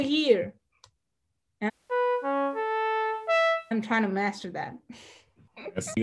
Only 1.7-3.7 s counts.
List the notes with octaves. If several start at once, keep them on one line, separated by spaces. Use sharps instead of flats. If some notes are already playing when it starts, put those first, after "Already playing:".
B4
C#4
A4
E5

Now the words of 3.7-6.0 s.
I'm trying to master that. You